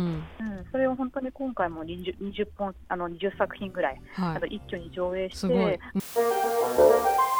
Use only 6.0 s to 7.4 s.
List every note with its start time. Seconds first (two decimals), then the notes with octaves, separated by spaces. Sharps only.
6.16 A#3
6.31 G5
6.44 A#3
6.61 B2
6.77 D2
6.90 A#3
7.05 G5
7.18 C6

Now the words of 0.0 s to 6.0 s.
うん。それを本当に今回も 20, 20本あの20作品ぐらいはい。あの一挙に上映して、うん。